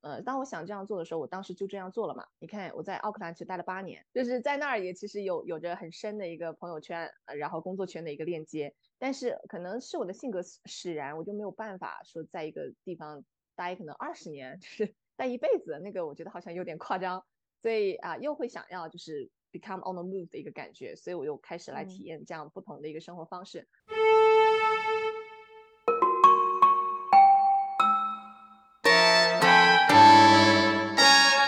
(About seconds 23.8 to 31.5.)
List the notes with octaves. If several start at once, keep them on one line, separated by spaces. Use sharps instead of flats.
A4
A#4
F#4
C#6
C#6
G5
E6
F3 A#4 C#5 E5 A5
F2 A4 G5 G#5 B5
G#2 G3 D4 E4 A4 C#5 D5 A5
C#4 C#5 G#5 A#5 F6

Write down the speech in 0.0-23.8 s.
呃，当我想这样做的时候，我当时就这样做了嘛。你看，我在奥克兰其实待了八年，就是在那儿也其实有有着很深的一个朋友圈，然后工作圈的一个链接。但是可能是我的性格使然，我就没有办法说在一个地方待可能二十年， 就是待一辈子。那个我觉得好像有点夸张，所以啊，又会想要就是 become on the move 的一个感觉，所以我又开始来体验这样不同的一个生活方式。